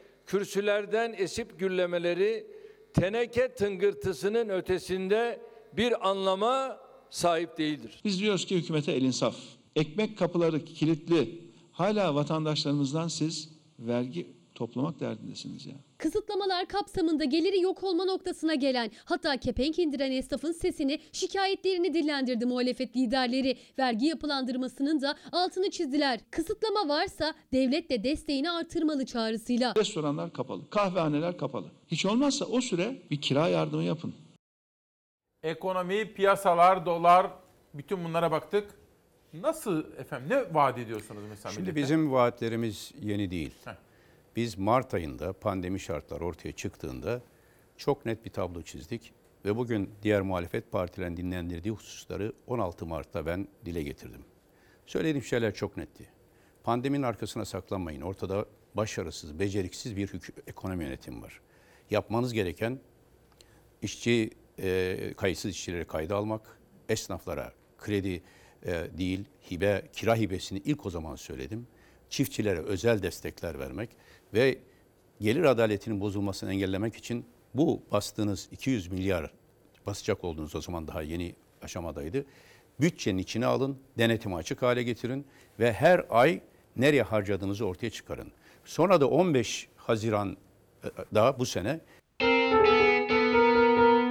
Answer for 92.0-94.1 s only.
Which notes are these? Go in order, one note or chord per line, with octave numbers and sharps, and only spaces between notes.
C4 A#4
A4
G#4
B3 A4
G#4
B3 A4
A#4
A#4
A#4